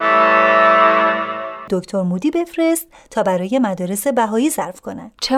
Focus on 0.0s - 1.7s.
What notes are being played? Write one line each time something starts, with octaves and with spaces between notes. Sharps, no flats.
A2 E3 G3 A4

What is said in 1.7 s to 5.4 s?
دکتر مودی بفرست تا برای مدارس بهایی صرف کنند چه